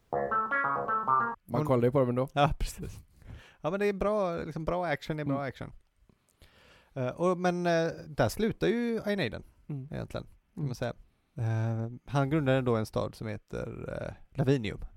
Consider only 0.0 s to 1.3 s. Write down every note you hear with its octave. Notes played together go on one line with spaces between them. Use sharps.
C#2
A3
C#4
C#3
C#2
A3
C3
A#3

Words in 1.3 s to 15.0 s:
man Hon- kollar ju på dem ändå. Ja, precis. Ja, men det är bra, liksom bra action, är bra Mm. action. Eh, och, men eh, där slutar ju Aeneiden Mm. egentligen. kan Mm. man säga. Eh, han grundade då en stad som heter eh, Lavinium